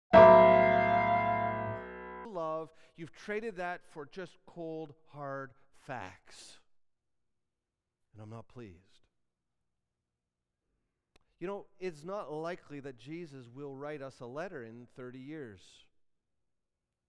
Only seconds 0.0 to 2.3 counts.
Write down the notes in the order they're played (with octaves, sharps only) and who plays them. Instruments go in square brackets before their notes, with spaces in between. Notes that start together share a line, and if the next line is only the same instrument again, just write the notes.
[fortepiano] B1 [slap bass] A2 G3 [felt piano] E5 A#5 D6 [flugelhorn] F5